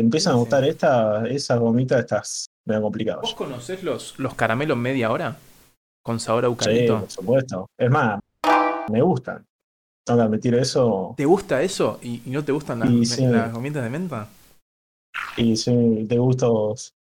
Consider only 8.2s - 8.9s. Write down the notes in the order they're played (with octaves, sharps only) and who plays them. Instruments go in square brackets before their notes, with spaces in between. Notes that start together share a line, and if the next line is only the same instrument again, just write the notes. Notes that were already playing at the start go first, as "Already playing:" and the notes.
[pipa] D#4
E3
G4
F4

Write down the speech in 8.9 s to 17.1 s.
me gustan. Tengo que admitir eso. ¿Te gusta eso y, y no te gustan las, me- sí. las gomitas de menta? Y sí, de gustos